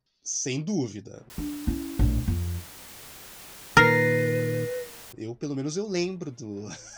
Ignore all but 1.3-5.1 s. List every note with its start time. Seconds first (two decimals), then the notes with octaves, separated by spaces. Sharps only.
1.38 D4
1.67 C#4 E4
1.99 A#1 A2
2.28 F2
3.77 A#2 D#3 A#4 B4 A6 A#6 C7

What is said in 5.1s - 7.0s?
Eu, pelo menos, eu lembro do,